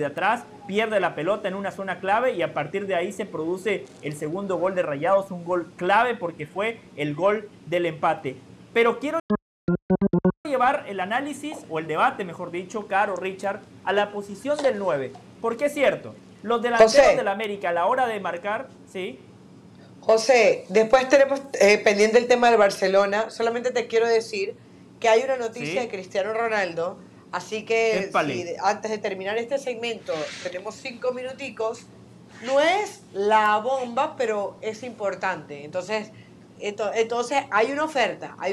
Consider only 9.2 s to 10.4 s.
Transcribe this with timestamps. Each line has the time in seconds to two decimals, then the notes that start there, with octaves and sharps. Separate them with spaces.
9.30 G#3
9.68 F3
9.90 F#3
10.01 G3
10.13 F3
10.25 F#3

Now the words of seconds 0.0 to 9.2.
atrás, pierde la pelota en una zona clave y a partir de ahí se produce el segundo gol de Rayados, un gol clave porque fue el gol del empate. Pero quiero